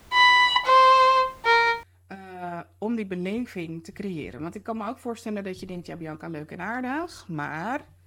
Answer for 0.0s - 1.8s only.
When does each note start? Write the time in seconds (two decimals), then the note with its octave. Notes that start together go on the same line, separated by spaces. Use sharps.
0.13 B5
0.65 C5
1.45 A#4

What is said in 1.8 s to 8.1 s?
uh, om die beleving te creëren? Want ik kan me ook voorstellen dat je denkt: ja, Bianca, leuk en aardig, maar